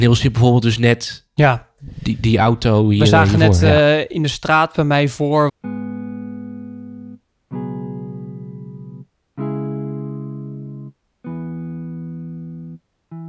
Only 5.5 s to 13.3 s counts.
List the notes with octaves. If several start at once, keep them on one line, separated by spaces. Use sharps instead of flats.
G#2 G#3 B3
C#2 B2 F#3 B3 G#4
C#3 G#3 E4 G#4
E2 E3 B3
E3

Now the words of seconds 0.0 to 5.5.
heel simpel voorbeeld dus net ja. Die, die auto hier We zagen net ja. eh, in de straat bij mij voor